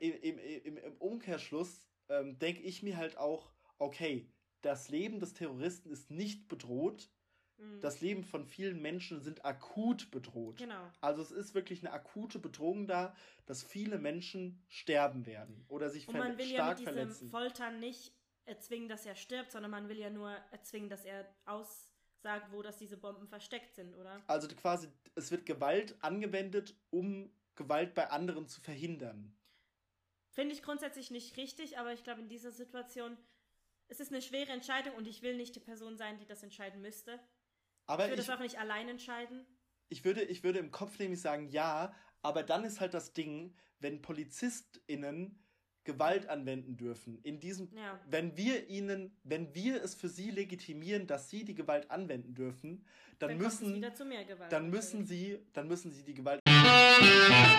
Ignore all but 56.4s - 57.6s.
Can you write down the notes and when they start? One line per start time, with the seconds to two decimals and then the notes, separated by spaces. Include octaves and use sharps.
56.47 D3
56.64 B3
57.02 G3
57.30 B2
57.44 A4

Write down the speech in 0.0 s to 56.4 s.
im, im, im, im Umkehrschluss ähm, denke ich mir halt auch, okay, das Leben des Terroristen ist nicht bedroht, Mhm. Das Leben von vielen Menschen sind akut bedroht. Genau. Also es ist wirklich eine akute Bedrohung da, dass viele Menschen sterben werden oder sich Und man will stark ja mit diesem verletzen. Foltern nicht erzwingen, dass er stirbt, sondern man will ja nur erzwingen, dass er aussagt, wo dass diese Bomben versteckt sind, oder? Also quasi, es wird Gewalt angewendet, um Gewalt bei anderen zu verhindern. Finde ich grundsätzlich nicht richtig, aber ich glaube, in dieser Situation es ist eine schwere Entscheidung und ich will nicht die Person sein, die das entscheiden müsste. Aber ich würde es auch nicht allein entscheiden. Ich würde, ich würde im Kopf nämlich sagen, ja, aber dann ist halt das Ding, wenn PolizistInnen Gewalt anwenden dürfen. In diesem, ja. wenn wir ihnen, wenn wir es für sie legitimieren, dass sie die Gewalt anwenden dürfen, dann, dann müssen, Gewalt, dann müssen sie, dann müssen sie die Gewalt